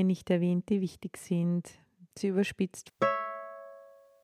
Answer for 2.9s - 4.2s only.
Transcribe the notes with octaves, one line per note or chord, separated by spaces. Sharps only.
C#5 E5